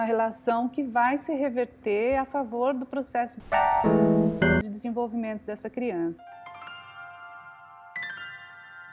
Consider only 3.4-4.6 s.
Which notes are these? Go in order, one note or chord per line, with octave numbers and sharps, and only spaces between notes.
D5 E5 F#5 G5 A5 A#5
E3 G#3 A3
E2 F#3 G3 F#6 G6 C7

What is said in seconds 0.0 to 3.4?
relação que vai se reverter a favor do processo